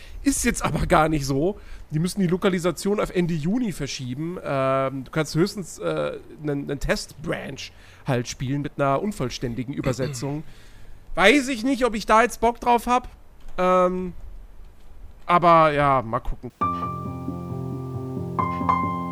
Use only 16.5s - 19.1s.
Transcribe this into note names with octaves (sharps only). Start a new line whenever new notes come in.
F2 D6
C3 D6
F2
F3
C3
F3
C3
F2
F2 C6
F2
C6
F2